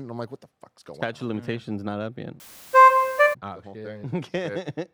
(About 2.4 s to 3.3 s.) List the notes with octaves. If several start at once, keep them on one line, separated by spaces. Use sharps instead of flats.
C5
D5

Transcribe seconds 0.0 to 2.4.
And I'm like, what the fuck's going Statute of on? limitations not up yet.